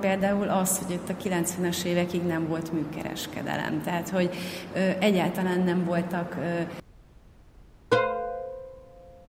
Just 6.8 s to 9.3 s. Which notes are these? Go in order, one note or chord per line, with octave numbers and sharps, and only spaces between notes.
B4 C5 F5